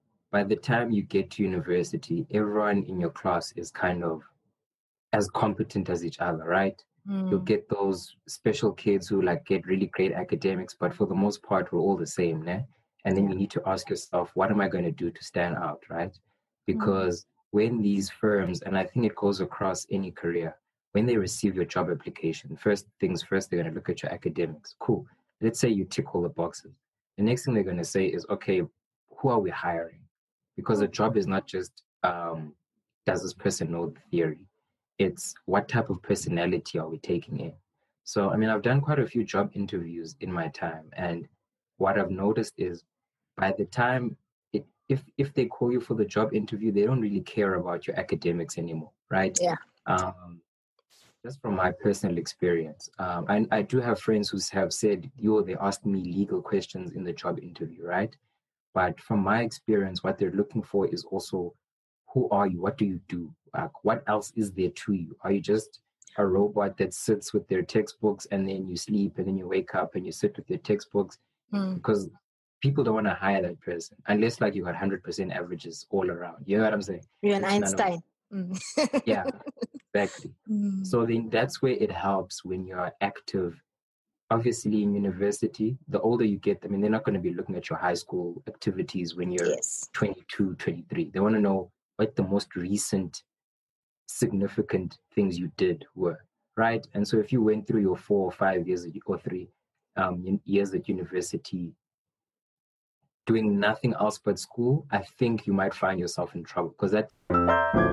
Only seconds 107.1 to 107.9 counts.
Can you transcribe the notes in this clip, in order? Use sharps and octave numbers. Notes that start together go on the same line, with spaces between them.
F2 E6
D5 E5 A#5 C6 E6 G6
A1 D2 F3 D6 G#6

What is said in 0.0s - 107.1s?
by the time you get to university, everyone in your class is kind of as competent as each other, right? Mm. You'll get those special kids who like get really great academics, but for the most part, we're all the same, né? And then you need to ask yourself, what am I going to do to stand out, right? Because mm. when these firms, and I think it goes across any career, when they receive your job application, first things first, they're going to look at your academics. Cool let's say you tick all the boxes. The next thing they're going to say is, okay, who are we hiring? Because the job is not just um, does this person know the theory? It's what type of personality are we taking in? So, I mean, I've done quite a few job interviews in my time, and what I've noticed is by the time it, if if they call you for the job interview, they don't really care about your academics anymore, right? Yeah. Um, just from my personal experience, um, I, I do have friends who have said, yo, they asked me legal questions in the job interview, right? But from my experience, what they're looking for is also who are you? What do you do? Like, what else is there to you? Are you just a robot that sits with their textbooks and then you sleep and then you wake up and you sit with your textbooks? Mm. Because people don't want to hire that person unless like you got 100% averages all around. You know what I'm saying? You're an Einstein. Mm. yeah, exactly. Mm. So then that's where it helps when you're active. Obviously, in university, the older you get, I mean, they're not going to be looking at your high school activities when you're yes. 22, 23. They want to know what the most recent significant things you did were, right? And so if you went through your four or five years or three um, years at university doing nothing else but school, I think you might find yourself in trouble because that